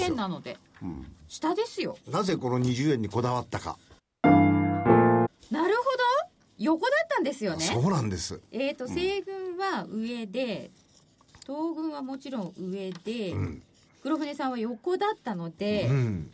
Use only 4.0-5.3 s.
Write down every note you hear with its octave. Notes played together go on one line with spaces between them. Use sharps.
G2 E3 A3 F5
A#2 F3 A3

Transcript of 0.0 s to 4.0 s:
す200よ円なので、下ですよ。なぜこの20円にこだわったか。